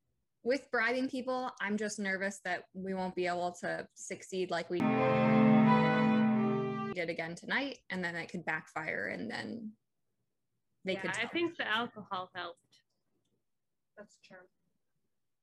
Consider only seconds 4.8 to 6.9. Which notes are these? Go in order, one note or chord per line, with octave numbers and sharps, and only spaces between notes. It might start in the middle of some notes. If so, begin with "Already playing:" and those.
Already playing: C3 D#3 A3
C5
B4
G4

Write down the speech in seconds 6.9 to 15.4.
did again tonight, and then it could backfire, and then they yeah, could. I think the alcohol helped. That's true.